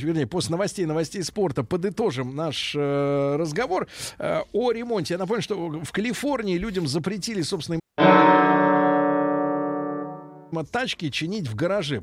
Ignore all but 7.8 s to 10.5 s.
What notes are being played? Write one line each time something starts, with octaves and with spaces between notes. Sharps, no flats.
D3 D#3 F#3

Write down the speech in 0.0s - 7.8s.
вернее, после новостей, новостей спорта подытожим наш э, разговор о ремонте. Я напомню, что в Калифорнии людям запретили собственные